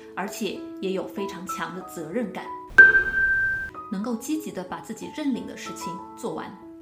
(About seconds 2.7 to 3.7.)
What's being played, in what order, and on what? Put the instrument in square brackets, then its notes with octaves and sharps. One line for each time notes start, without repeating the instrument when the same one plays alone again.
[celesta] G6